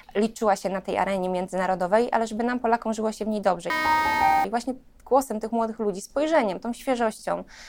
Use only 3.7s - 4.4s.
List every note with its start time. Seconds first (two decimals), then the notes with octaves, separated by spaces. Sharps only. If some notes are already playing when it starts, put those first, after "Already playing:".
Already playing: D#4 B5
3.85 A#5
4.05 A5
4.21 G5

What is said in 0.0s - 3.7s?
liczyła się na tej arenie międzynarodowej, ale żeby nam, Polakom, żyło się w niej dobrze.